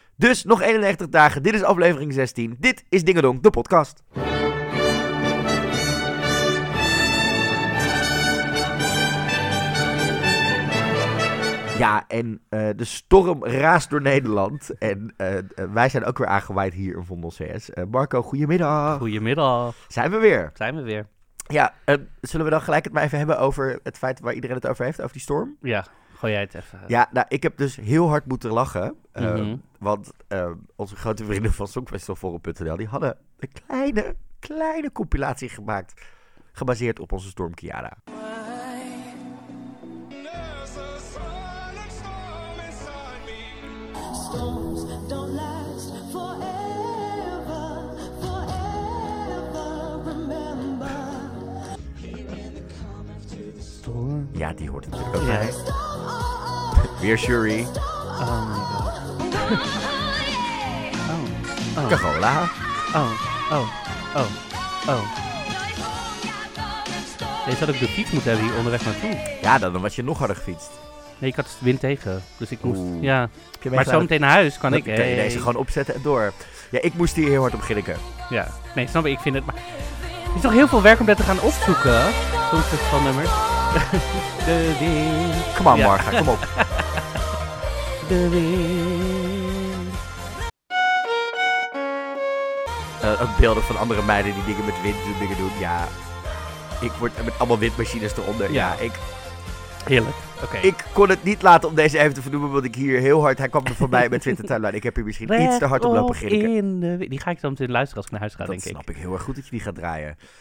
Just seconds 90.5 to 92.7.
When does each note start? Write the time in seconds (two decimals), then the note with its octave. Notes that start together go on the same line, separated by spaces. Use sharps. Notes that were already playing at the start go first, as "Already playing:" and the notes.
90.72 F#5
91.08 A#4
91.36 F#5
91.76 C#4
92.18 C#5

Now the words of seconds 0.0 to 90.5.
Dus nog 91 dagen, dit is aflevering 16. Dit is Dingedong, de podcast. Ja, en eh, de storm raast door Nederland. En eh, eh, wij zijn ook weer aangewaaid hier in Vondel CS. Marco, goedemiddag. Goedemiddag. Zijn we weer. Zijn we weer. Ja, zullen we dan gelijk het maar even hebben over het feit waar iedereen het over heeft, over die storm? Ja, gooi jij het even. Ja, nou, ik heb dus heel hard moeten lachen. Mhm. Want onze grote vrienden van Songfestivalforum.nl, die hadden een kleine, kleine compilatie gemaakt. Gebaseerd op onze storm Kiara. Storms don't last forever, forever. Remember, Ja, die hoort natuurlijk ook bij. Weer Shuri, Oh my god. Oh. Oh. Carola. Oh. Oh. Oh. Oh. Deze had ik de fiets moeten hebben hier onderweg naartoe. Ja, dan was je nog harder gefietst. Nee, ik had de wind tegen. Dus ik moest... Oeh. Ja. Maar zo meteen naar huis kan ik... Kan je deze gewoon opzetten en door. Ja, ik moest hier heel hard op grinniken. Ja. Nee, snap ik. Ik vind het... Maar... Het is toch heel veel werk om dat te gaan opzoeken? Songfestival nummers. de wind. Kom aan, Ja. Marga, kom op. De wind.